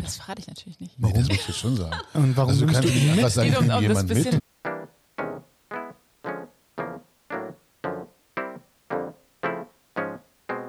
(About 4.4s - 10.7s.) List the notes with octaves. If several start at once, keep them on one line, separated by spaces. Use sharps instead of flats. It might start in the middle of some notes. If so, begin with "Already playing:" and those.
E3 G3 A#3 D4
E2 C3 D#3 G#3 C#4
G#3 B3 E4
D3 F3 G#3 C#4
E2 C#3 F3 A#3
A2 F#3 A#3 D4
F#2 D3 F3
G3 C4 E4 G4 A#4
F2 D3 G3 A#3
C#3 F3 A3 C4 E4
G#2 F3 G#3 C#4
B2 G#3 C4